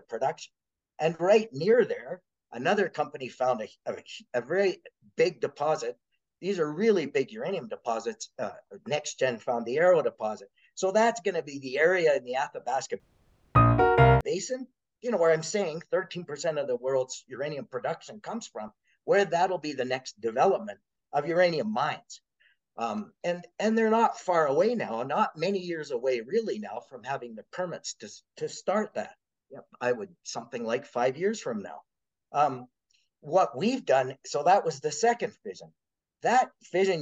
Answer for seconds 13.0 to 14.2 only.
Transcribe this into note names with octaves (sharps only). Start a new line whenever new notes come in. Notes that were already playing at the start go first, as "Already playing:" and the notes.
A#1 D#6
F#4 A#4
C2 A#4 F5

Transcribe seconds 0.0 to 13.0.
production. And right near there, another company found a, a, a very big deposit. These are really big uranium deposits. Uh, NexGen found the Arrow deposit. So that's going to be the area in the Athabasca